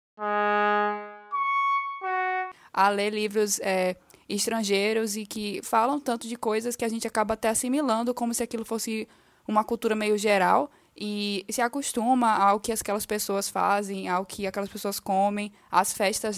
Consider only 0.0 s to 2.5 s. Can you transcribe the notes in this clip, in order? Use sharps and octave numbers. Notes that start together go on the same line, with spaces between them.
G#3
C#6
F#4